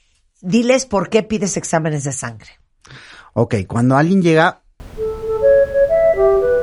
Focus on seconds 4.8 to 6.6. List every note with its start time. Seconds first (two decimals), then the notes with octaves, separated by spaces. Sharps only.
4.98 A4
5.27 A4
5.42 C#5
5.73 C#5
5.89 E5
6.16 G4
6.41 B4